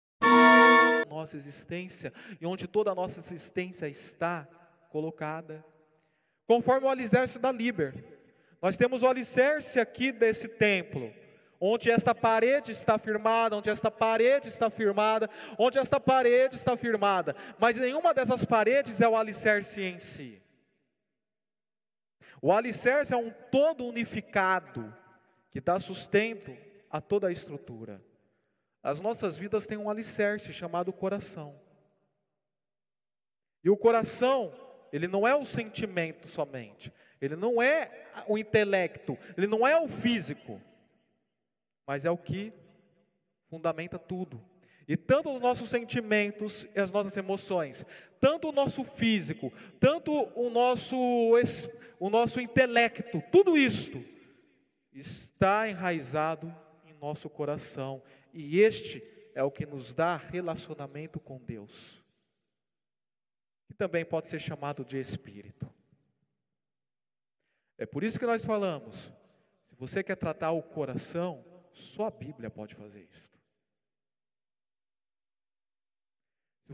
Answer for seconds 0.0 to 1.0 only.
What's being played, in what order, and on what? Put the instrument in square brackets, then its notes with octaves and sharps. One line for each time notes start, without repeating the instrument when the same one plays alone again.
[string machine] B3 [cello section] E4 A#4 [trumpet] C#6 [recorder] A6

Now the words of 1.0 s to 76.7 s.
nossa existência e onde toda a nossa existência está colocada. Conforme o alicerce da Liber. Nós temos o alicerce aqui desse templo onde esta parede está firmada, onde esta parede está firmada, onde esta parede está firmada, mas nenhuma dessas paredes é o alicerce em si. O alicerce é um todo unificado que dá sustento a toda a estrutura. As nossas vidas têm um alicerce chamado coração. E o coração, ele não é o sentimento somente, ele não é o intelecto, ele não é o físico mas é o que fundamenta tudo. E tanto os nossos sentimentos e as nossas emoções, tanto o nosso físico, tanto o nosso, o nosso intelecto, tudo isto está enraizado em nosso coração. E este é o que nos dá relacionamento com Deus, que também pode ser chamado de espírito. É por isso que nós falamos: se você quer tratar o coração, só a Bíblia pode fazer isso. Se